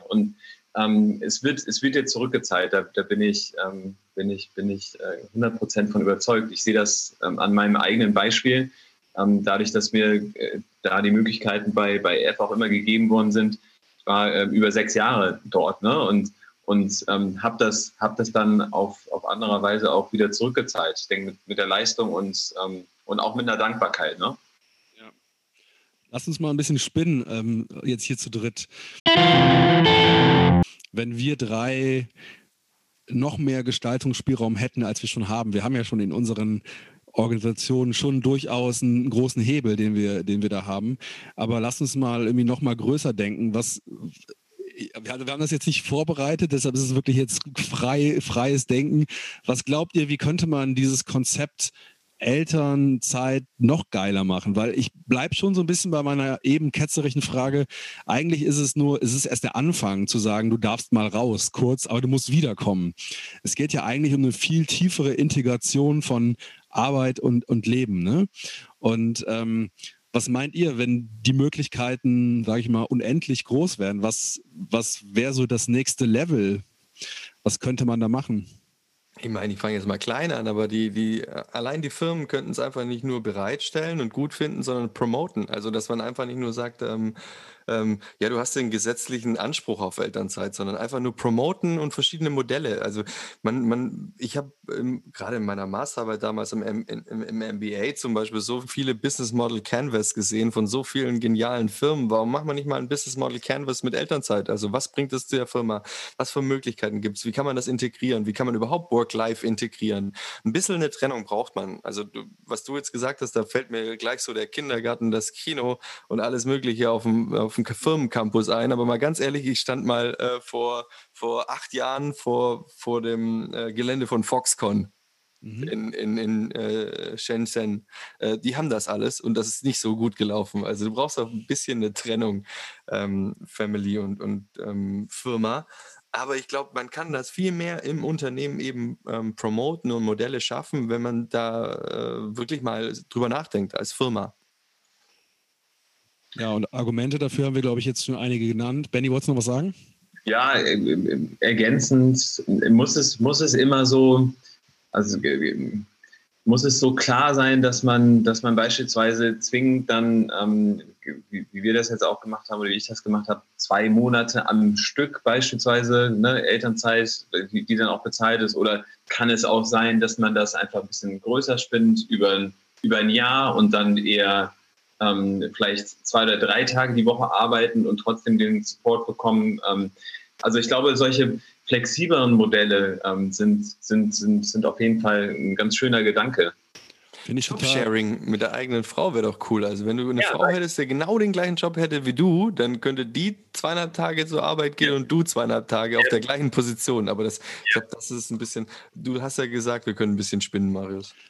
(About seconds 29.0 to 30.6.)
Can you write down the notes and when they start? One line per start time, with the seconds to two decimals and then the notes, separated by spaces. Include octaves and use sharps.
29.07 E4
29.17 E3 F4
29.33 C3
29.51 E3
29.69 E3
29.85 F2 A4
30.03 E3
30.20 C3
30.38 F2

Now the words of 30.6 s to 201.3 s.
wenn wir drei noch mehr Gestaltungsspielraum hätten, als wir schon haben. Wir haben ja schon in unseren Organisationen schon durchaus einen großen Hebel, den wir, den wir da haben. Aber lass uns mal irgendwie noch mal größer denken. Was, wir haben das jetzt nicht vorbereitet, deshalb ist es wirklich jetzt frei, freies Denken. Was glaubt ihr, wie könnte man dieses Konzept Elternzeit noch geiler machen, weil ich bleibe schon so ein bisschen bei meiner eben ketzerischen Frage. Eigentlich ist es nur, es ist erst der Anfang zu sagen, du darfst mal raus, kurz, aber du musst wiederkommen. Es geht ja eigentlich um eine viel tiefere Integration von Arbeit und, und Leben. Ne? Und ähm, was meint ihr, wenn die Möglichkeiten, sage ich mal, unendlich groß werden? Was, was wäre so das nächste Level? Was könnte man da machen? Ich meine, ich fange jetzt mal klein an, aber die, die, allein die Firmen könnten es einfach nicht nur bereitstellen und gut finden, sondern promoten. Also, dass man einfach nicht nur sagt, ähm, ähm, ja, du hast den gesetzlichen Anspruch auf Elternzeit, sondern einfach nur promoten und verschiedene Modelle. Also man, man, ich habe gerade in meiner Masterarbeit damals im, im, im, MBA zum Beispiel so viele Business Model Canvas gesehen von so vielen genialen Firmen. Warum macht man nicht mal ein Business Model Canvas mit Elternzeit? Also was bringt es der Firma? Was für Möglichkeiten gibt es? Wie kann man das integrieren? Wie kann man überhaupt Work-Life integrieren? Ein bisschen eine Trennung braucht man. Also du, was du jetzt gesagt hast, da fällt mir gleich so der Kindergarten, das Kino und alles Mögliche auf dem, auf auf dem Firmencampus ein. Aber mal ganz ehrlich, ich stand mal äh, vor, vor acht Jahren vor, vor dem äh, Gelände von Foxconn mhm. in, in, in äh, Shenzhen. Äh, die haben das alles und das ist nicht so gut gelaufen. Also du brauchst auch ein bisschen eine Trennung, ähm, Family und, und ähm, Firma. Aber ich glaube, man kann das viel mehr im Unternehmen eben ähm, promoten und Modelle schaffen, wenn man da äh, wirklich mal drüber nachdenkt als Firma. Ja, und Argumente dafür haben wir, glaube ich, jetzt schon einige genannt. Benny, wolltest du noch was sagen? Ja, äh, äh, ergänzend muss es, muss es immer so, also äh, muss es so klar sein, dass man, dass man beispielsweise zwingend dann, ähm, wie, wie, wir das jetzt auch gemacht haben oder wie ich das gemacht habe, zwei Monate am Stück beispielsweise, ne, Elternzeit, die, die dann auch bezahlt ist, oder kann es auch sein, dass man das einfach ein bisschen größer spinnt über, über ein Jahr und dann eher ähm, vielleicht zwei oder drei Tage die Woche arbeiten und trotzdem den Support bekommen. Ähm, also ich glaube, solche flexibleren Modelle ähm, sind, sind, sind, sind auf jeden Fall ein ganz schöner Gedanke. Finde ich total. Sharing mit der eigenen Frau wäre doch cool. Also wenn du eine ja, Frau hättest, der genau den gleichen Job hätte wie du, dann könnte die zweieinhalb Tage zur Arbeit gehen ja. und du zweieinhalb Tage ja. auf der gleichen Position. Aber das, ich glaube, das ist ein bisschen. Du hast ja gesagt, wir können ein bisschen spinnen, Marius.